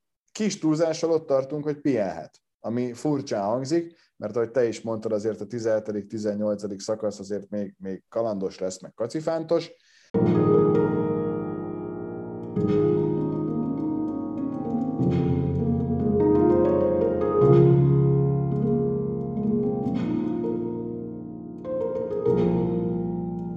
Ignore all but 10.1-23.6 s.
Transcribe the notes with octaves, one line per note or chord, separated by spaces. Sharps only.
A#1 G#2 D#3 A#4
G#4
A#4
A#4
G#1 G#2 D#3 G#4
F4
D#4
C#4
D#4
A#3
C#4
D#4
C#4
C#4
C4
A#3
C4
F#1 F2 C3
A#3
A#3
G#3
D#4
F4
C5
C#5
C5
A#4
G#4
C#2 C#3 F3 F4
G#3
A#3
G#3
A#3
C4
A#1 A#2 F3 C#4
D#4
F4
A#4
C5
A#4
A#4
G#4
C2 A#2 F3 A#4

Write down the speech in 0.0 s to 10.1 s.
Kis túlzással ott tartunk, hogy pihenhet, ami furcsán hangzik, mert ahogy te is mondtad, azért a 17.-18. szakasz azért még, még kalandos lesz, meg kacifántos,